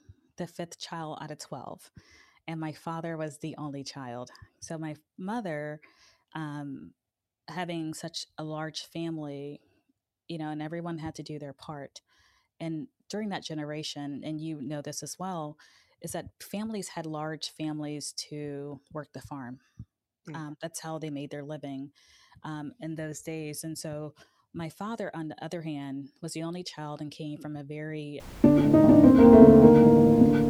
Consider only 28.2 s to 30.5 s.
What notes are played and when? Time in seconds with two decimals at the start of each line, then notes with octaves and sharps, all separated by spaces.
28.44 D3 D4
28.58 D4
28.64 A1
28.73 D#4
28.83 A1
28.89 D4
29.03 D#2 C4
29.18 D#2 A#3
29.33 A3
29.42 D3
29.48 A#3
29.62 D#3 A#3
29.82 A1
30.01 A1
30.21 D3